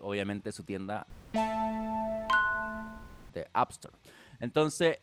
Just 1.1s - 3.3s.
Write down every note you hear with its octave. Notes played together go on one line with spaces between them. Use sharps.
A3 E5 A5
C6 F#6